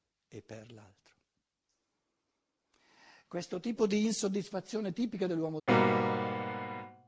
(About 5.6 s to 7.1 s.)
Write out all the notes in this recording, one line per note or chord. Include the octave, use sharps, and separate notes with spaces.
G#2 B2 G3 A#3 B3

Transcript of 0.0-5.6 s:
e per l'altro. Questo tipo di insoddisfazione tipica dell'uomo